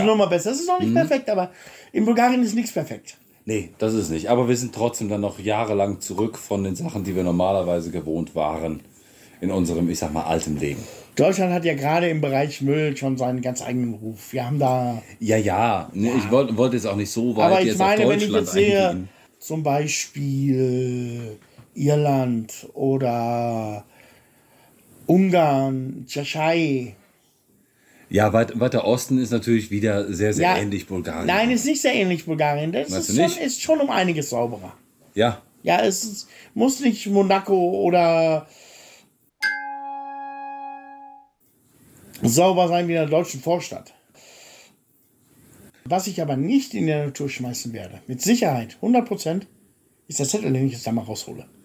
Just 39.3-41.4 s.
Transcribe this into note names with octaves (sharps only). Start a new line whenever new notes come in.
C#4 G5 G#5 G6 G#6 C7